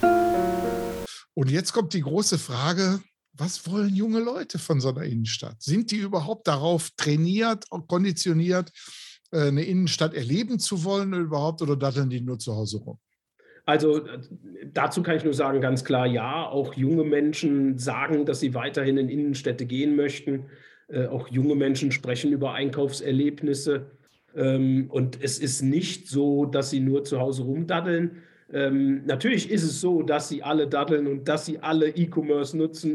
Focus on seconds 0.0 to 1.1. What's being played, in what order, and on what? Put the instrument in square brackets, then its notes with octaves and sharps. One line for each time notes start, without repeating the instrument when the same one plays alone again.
[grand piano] A2 [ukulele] F4
[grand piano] F#3
A#3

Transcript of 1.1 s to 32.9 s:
Und jetzt kommt die große Frage, was wollen junge Leute von so einer Innenstadt? Sind die überhaupt darauf trainiert, konditioniert, eine Innenstadt erleben zu wollen überhaupt oder datteln die nur zu Hause rum? Also dazu kann ich nur sagen, ganz klar, ja, auch junge Menschen sagen, dass sie weiterhin in Innenstädte gehen möchten. Äh, auch junge Menschen sprechen über Einkaufserlebnisse. Ähm, und es ist nicht so, dass sie nur zu Hause rumdaddeln, ähm, natürlich ist es so, dass sie alle daddeln und dass sie alle E-Commerce nutzen